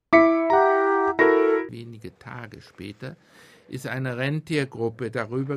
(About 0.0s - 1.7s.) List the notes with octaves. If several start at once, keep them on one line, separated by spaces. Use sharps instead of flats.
E4 D6 B6 C#7
G4 F#5 A#5
E4 F#4 A4 A#4 A#6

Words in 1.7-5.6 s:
wenige Tage später, ist eine Rentiergruppe darüber